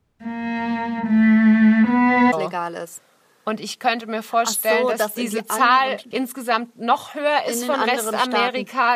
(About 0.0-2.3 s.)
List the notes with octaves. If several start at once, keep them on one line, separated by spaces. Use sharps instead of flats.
A#3
A3
B3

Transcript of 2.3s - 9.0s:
wo es legal ist. Und ich könnte mir vorstellen, so, dass, dass diese die Zahl insgesamt noch höher ist von Restamerika.